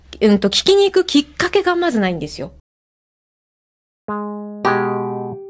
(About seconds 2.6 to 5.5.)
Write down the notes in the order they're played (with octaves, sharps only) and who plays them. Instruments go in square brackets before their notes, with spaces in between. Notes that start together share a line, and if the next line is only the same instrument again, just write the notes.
[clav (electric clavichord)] G#3
[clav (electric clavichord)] B2 G#3 [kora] G4